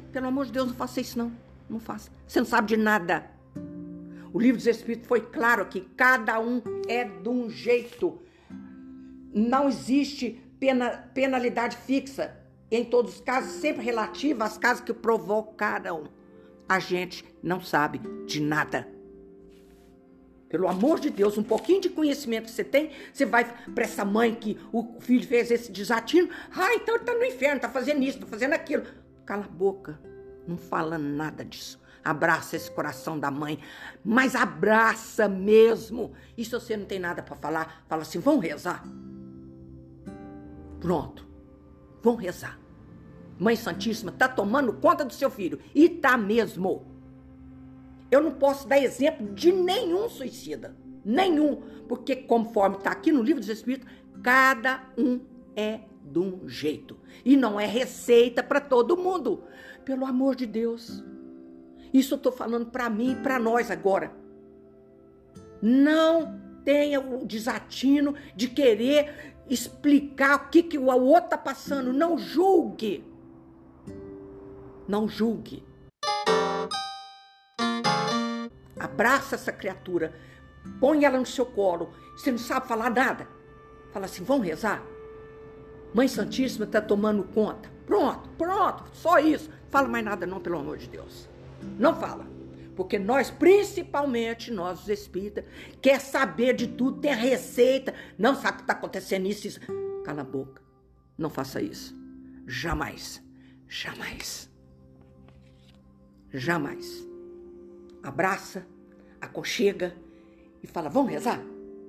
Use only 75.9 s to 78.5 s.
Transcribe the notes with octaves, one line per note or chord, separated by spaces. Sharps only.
G#4 D5
F2 G3 A4 A#5
G5 D#6
A#3 F4
D3 F3 A3 G#4 F5
A#3 D5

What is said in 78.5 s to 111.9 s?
Abraça essa criatura Põe ela no seu colo. Você não sabe falar nada. Fala assim: vamos rezar? Mãe Santíssima está tomando conta. Pronto, pronto, só isso. Fala mais nada, não, pelo amor de Deus. Não fala. Porque nós, principalmente nós, os espíritas, quer saber de tudo, tem receita. Não sabe o que está acontecendo isso, isso. Cala a boca. Não faça isso. Jamais. Jamais. Jamais. Abraça, aconchega e fala: Vamos rezar?